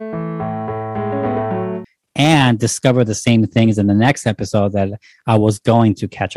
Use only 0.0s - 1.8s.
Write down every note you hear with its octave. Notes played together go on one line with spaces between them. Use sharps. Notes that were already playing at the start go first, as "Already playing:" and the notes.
Already playing: A3
E3
A2
A2
A2 G#3
C#4
A2 B3
A3
F#3